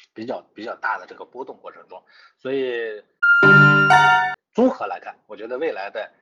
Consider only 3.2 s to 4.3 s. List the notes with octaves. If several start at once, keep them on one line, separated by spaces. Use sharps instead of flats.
F6
D3 G3
F#5 A#5 A6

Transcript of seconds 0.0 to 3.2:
比较比较大的这个波动过程中。所以